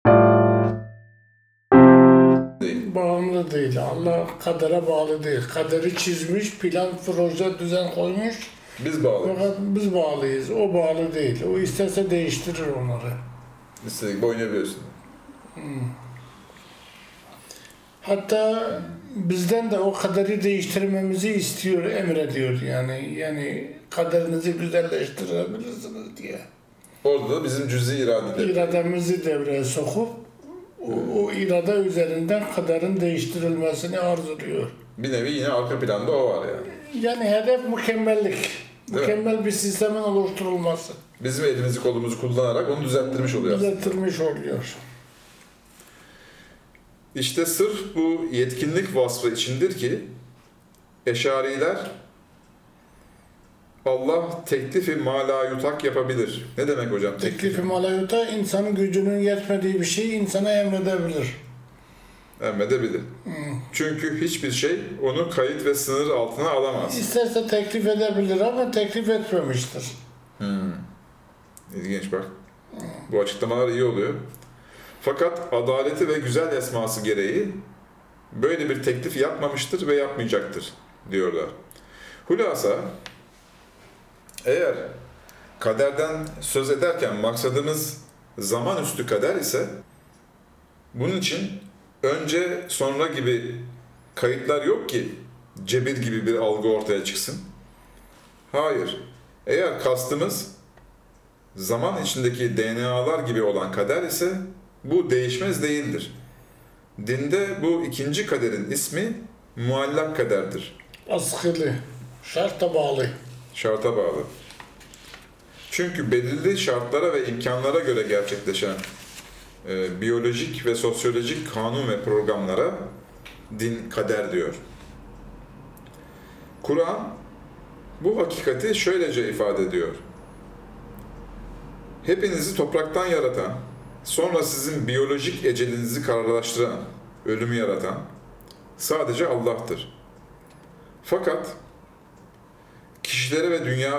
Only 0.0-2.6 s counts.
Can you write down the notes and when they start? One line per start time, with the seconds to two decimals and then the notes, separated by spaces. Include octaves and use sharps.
0.05 A2 G3 F4 D5
1.72 C3 F3 C4 G4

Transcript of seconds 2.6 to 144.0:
değil. Bağımlı değil. Allah kadere bağlı değil. Kaderi çizmiş, plan, proje, düzen koymuş. Biz bağlıyız. Fakat biz bağlıyız. O bağlı değil. O isterse değiştirir onları. İstedik oynayabiliyorsun. Hatta bizden de o kaderi değiştirmemizi istiyor, emrediyor yani. Yani kaderinizi güzelleştirebilirsiniz diye. Orada da bizim cüzi irade de. İrademizi devreye sokup o, o irade üzerinden kaderin değiştirilmesini arzuluyor. Bir nevi yine arka planda o var yani. Yani hedef mükemmellik. Mi? Mükemmel bir sistemin oluşturulması. Bizim elimizi kolumuzu kullanarak onu düzelttirmiş oluyor. aslında. Düzeltilmiş oluyor. İşte sırf bu yetkinlik vasfı içindir ki Eşariler Allah teklifi mala yutak yapabilir. Ne demek hocam? Teklifi malayuta insanın gücünün yetmediği bir şeyi insana emredebilir. Emredebilir. Çünkü hiçbir şey onu kayıt ve sınır altına alamaz. İsterse teklif edebilir ama teklif etmemiştir. İlginç bak. Bu açıklamalar iyi oluyor. Fakat adaleti ve güzel esması gereği böyle bir teklif yapmamıştır ve yapmayacaktır diyorlar. Hulasa eğer kaderden söz ederken maksadımız zaman üstü kader ise bunun için önce sonra gibi kayıtlar yok ki cebir gibi bir algı ortaya çıksın. Hayır. Eğer kastımız zaman içindeki DNA'lar gibi olan kader ise bu değişmez değildir. Dinde bu ikinci kaderin ismi muallak kaderdir. Askılı, şarta bağlı. Şarta bağlı. Çünkü belirli şartlara ve imkanlara göre gerçekleşen e, biyolojik ve sosyolojik kanun ve programlara din kader diyor. Kur'an bu hakikati şöylece ifade ediyor. Hepinizi topraktan yaratan, sonra sizin biyolojik ecelinizi kararlaştıran, ölümü yaratan sadece Allah'tır. Fakat kişilere ve dünya